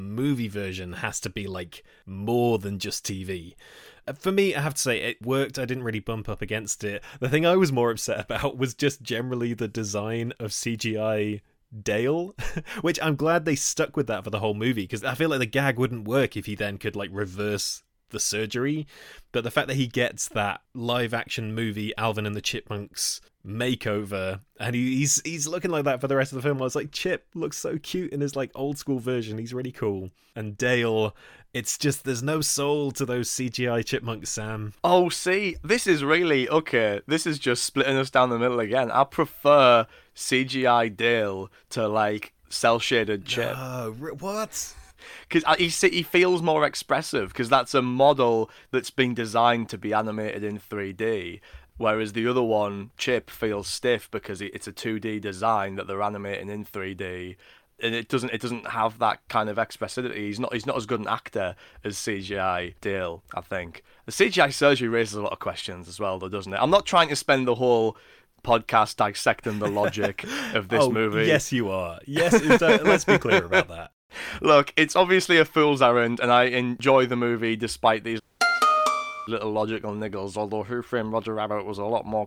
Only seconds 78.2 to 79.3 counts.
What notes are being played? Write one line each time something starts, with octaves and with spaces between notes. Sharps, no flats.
F5
D#5
D6